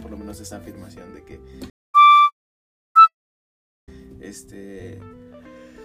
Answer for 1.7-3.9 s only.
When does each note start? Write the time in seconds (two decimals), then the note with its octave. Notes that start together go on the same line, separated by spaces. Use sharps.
1.95 D6
2.96 E6